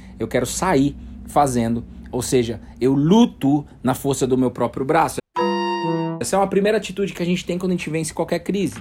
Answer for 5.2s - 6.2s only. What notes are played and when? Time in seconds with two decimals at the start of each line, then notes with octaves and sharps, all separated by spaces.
5.36 G3 F4 B4 A#5 B5
5.82 E3